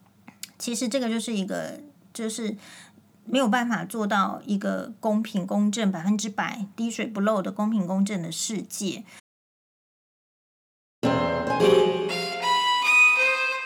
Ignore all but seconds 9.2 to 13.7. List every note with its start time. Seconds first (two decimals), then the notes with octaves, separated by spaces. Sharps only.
11.03 E2 C4 C5
11.47 C5 G#5
11.60 F3 G3 F#4 G#4
12.09 F5
12.41 B5
12.83 D#6
13.18 C5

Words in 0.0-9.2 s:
其实这个就是一个就是。没有办法做到一个公平公正、百分之百滴水不漏的公平公正的世界，